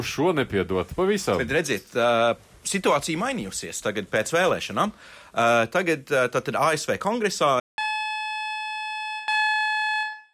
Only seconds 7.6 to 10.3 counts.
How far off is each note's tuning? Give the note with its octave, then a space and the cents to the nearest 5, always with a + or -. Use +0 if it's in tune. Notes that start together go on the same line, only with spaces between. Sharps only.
A5 -40
A5 -45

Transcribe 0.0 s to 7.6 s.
šo nepiedot pavisam? Bet redziet, uh, situācija mainījusies tagad pēc vēlēšanām. Uh, tagad tātad ASV kongresā